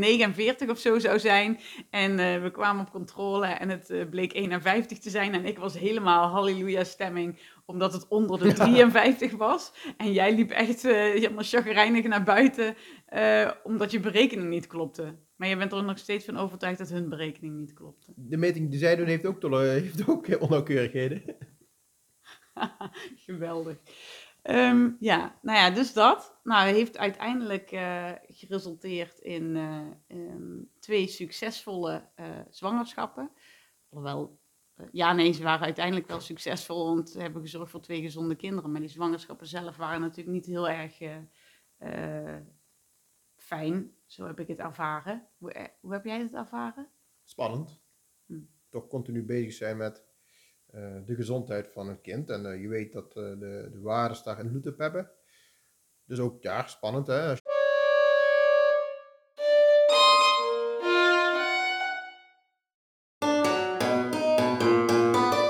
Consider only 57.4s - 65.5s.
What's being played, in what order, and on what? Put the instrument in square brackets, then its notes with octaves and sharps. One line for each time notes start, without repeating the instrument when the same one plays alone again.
[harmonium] C#5 D5
[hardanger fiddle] D5
C6 D#6
A#3
F4 D#5
F#5
[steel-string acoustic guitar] D4
F#3
B2
D#4
B2
A#2
A#2
B3
D5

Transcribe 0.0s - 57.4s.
49 of zo zou zijn. En uh, we kwamen op controle en het uh, bleek 51 te zijn. En ik was helemaal halleluja stemming, omdat het onder de 53 ja. was. En jij liep echt uh, helemaal chagrijnig naar buiten, omdat je berekening niet klopte. Maar je bent er nog steeds van overtuigd dat hun berekening niet klopte. De meting die zij doen heeft ook, heeft ook onnauwkeurigheden. Geweldig. Um, ja, nou ja, dus dat. Nou, heeft uiteindelijk uh, geresulteerd in uh, um, twee succesvolle uh, zwangerschappen. Alhoewel, ja, nee, ze waren uiteindelijk wel succesvol, want ze hebben gezorgd voor twee gezonde kinderen. Maar die zwangerschappen zelf waren natuurlijk niet heel erg fijn. Zo heb ik het ervaren. Hoe, hoe heb jij het ervaren? Spannend. Hm. Toch continu bezig zijn met de gezondheid van een kind. En uh, je weet dat uh, de, de waarden daar invloed op hebben. Dus ook daar spannend, hè, als